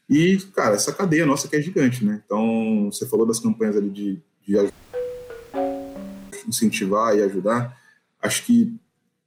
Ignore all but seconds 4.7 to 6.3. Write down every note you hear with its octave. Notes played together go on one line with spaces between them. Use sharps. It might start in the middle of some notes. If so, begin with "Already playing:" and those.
B4
A#4
C#4 G4 C#5 F5 F#5
G3